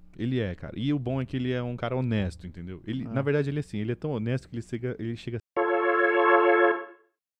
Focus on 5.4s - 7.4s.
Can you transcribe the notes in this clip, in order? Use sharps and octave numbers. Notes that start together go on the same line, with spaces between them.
F4 A4 C#5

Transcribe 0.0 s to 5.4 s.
Ele é, cara. E o bom é que ele é um cara honesto, entendeu? Ele, Ah. Na verdade, ele é assim, ele é tão honesto que ele chega, ele chega a